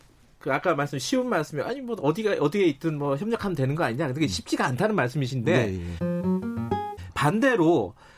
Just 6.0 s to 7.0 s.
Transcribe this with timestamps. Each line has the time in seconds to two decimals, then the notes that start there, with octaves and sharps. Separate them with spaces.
6.01 F3
6.24 F#3
6.42 A#3
6.57 A#2
6.71 G#4